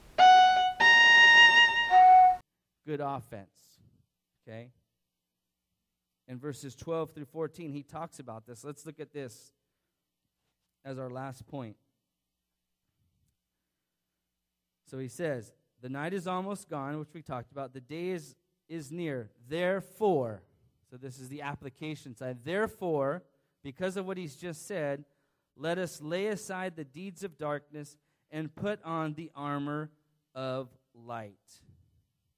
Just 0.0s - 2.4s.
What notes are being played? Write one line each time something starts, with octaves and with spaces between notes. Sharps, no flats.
F#5
A#5
F#5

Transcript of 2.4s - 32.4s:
good offense. Okay? In verses 12 through 14, he talks about this. Let's look at this as our last point. So he says, The night is almost gone, which we talked about. The day is, is near. Therefore, so this is the application side. Therefore, because of what he's just said, let us lay aside the deeds of darkness and put on the armor of light.